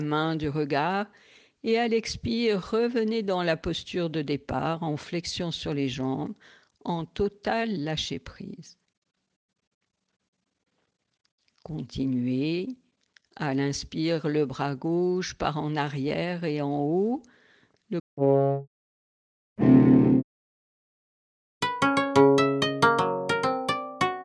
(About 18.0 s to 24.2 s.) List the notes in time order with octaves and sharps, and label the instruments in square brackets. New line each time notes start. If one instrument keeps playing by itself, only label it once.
[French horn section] C#3
[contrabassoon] D1 [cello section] C3
[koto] B4
C#4
C#5
C#3
E5
D#5
A#3
F#3
A#4
C4
D5
F#4